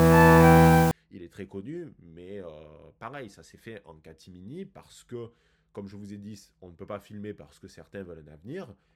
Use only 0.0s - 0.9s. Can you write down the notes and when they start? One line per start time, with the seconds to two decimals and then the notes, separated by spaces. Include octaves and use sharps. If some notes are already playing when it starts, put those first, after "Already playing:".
Already playing: E2 E3
0.13 A5
0.43 G5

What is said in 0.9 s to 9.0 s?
il est très connu. Mais euh, pareil, ça s'est fait en catimini parce que, comme je vous ai dit, on ne peut pas filmer parce que certains veulent un avenir.